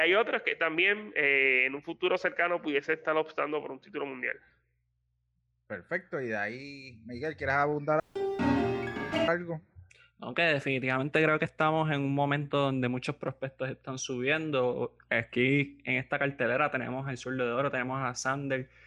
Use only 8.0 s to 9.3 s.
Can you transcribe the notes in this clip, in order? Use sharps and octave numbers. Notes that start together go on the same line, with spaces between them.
G4
E2 B2 C#4
A#2 F4 G4
G#6 C#7
G#1
A#1 D#4 E5 C#7 F7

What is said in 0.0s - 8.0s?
hay otros que también eh, en un futuro cercano pudiese estar optando por un título mundial. Perfecto. Y de ahí, Miguel, ¿quieres abundar